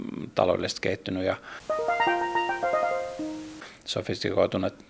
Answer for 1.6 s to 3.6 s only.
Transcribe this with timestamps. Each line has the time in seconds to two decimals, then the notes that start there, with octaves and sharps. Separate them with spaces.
1.70 D#5
1.79 A#4
1.88 F5
2.00 A#5
2.07 F4 G5
2.21 A#5
2.35 F4 A#5
2.49 G5
2.63 C5 F5
2.73 D#5
2.83 F5
2.91 C5
3.19 D#4